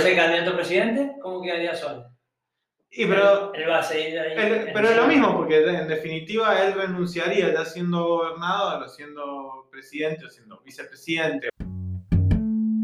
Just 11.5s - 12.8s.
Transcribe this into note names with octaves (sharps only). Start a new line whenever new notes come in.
F#2
F#2 D#3
A3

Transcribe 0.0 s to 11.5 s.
de ser candidato a presidente, ¿cómo quedaría solo? Y pero, él, él va a seguir ahí. él- pero es lo mismo, porque en definitiva él renunciaría ya siendo gobernador, o siendo presidente, o siendo vicepresidente,